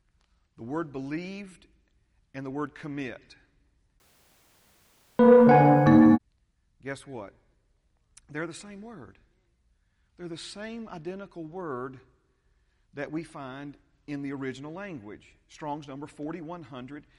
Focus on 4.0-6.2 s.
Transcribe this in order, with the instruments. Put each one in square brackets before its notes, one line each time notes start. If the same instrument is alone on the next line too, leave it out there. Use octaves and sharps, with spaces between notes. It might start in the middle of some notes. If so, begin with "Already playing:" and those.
[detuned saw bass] A#3 [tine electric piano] B4
[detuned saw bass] D3 [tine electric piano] C5 F#5 G#5
[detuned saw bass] G#2 [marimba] A#3 D#4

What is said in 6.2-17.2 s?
Guess what? They're the same word. They're the same identical word that we find in the original language. Strong's number 4100.